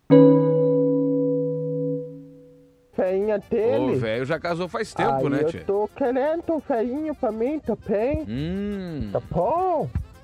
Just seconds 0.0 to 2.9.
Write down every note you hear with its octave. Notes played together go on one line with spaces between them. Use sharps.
D#3 C#4 B4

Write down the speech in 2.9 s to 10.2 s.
feinha O dele. velho já casou faz tempo, aí né, eu tô querendo um feinho pra mim também. Hum, Tá bom?